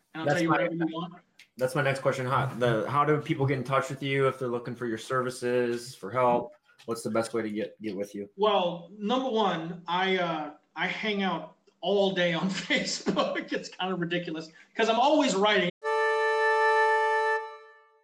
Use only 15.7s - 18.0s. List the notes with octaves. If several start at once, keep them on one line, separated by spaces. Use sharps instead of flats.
A4 D5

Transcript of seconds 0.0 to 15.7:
and I'll That's tell you my- whatever you want. That's my next question. How the how do people get in touch with you if they're looking for your services for help? What's the best way to get get with you? Well, number one, I uh, I hang out all day on Facebook. It's kind of ridiculous because I'm always writing.